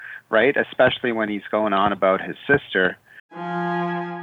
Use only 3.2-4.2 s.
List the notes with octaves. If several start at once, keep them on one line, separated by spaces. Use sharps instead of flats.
F3 G#5